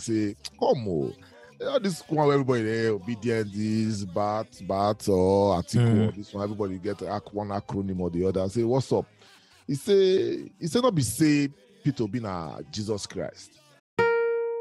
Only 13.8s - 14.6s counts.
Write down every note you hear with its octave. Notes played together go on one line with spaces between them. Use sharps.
A#4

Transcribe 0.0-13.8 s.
say, come on. You know, this one where everybody there, obidient, this, bat, bat, or article, Mm. this one, everybody get one acronym or the other. I say, what's up? He say, he say not be say Peter be na Jesus Christ.